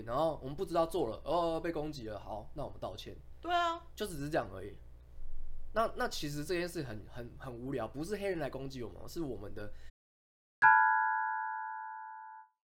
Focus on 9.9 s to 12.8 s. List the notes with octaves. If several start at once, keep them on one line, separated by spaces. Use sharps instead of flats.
A5 B5 F6 F#6 G#6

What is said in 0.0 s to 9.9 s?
然后我们不知道做了，哦，被攻击了，好，那我们道歉。对啊，就只是这样而已。那那其实这件事很很很无聊，不是黑人来攻击我们，是我们的